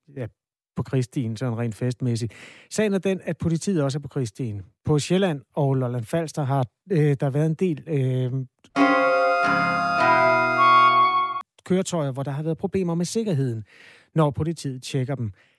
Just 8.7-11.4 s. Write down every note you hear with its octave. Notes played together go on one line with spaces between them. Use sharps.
C#4 G4 C5 F5 D#6
F2 G#2 C#3
B2 E4
C#6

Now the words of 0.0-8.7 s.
ja, på Kristien, sådan rent festmæssigt. Sagen er den, at politiet også er på Kristin. På Sjælland og Lolland Falster har øh, der været en del øh,